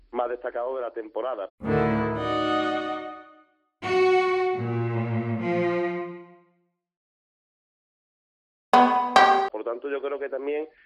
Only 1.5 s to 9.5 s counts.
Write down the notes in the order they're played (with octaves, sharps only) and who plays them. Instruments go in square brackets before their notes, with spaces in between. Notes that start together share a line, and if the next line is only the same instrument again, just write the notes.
[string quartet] D2 A2 D3 D#3 E4
D#4 F#4 D5 D#5
[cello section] F#4
A#2
F3
[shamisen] B3
G4